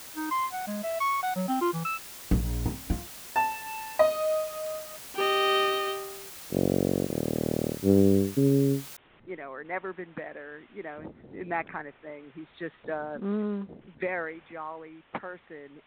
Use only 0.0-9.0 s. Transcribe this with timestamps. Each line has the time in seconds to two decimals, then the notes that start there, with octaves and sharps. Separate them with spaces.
0.17 D#4
0.31 C6
0.53 F#5
0.67 G#3
0.84 E5
1.00 C#6
1.23 F#5
1.36 F#3
1.48 C4
1.61 F4
1.73 E3
1.85 E6
2.31 A#1
2.66 C4
2.90 F4
3.36 A5
3.99 D#5
5.15 G4 D#5
6.51 F#1
7.09 D#1
7.84 G2
8.37 C#3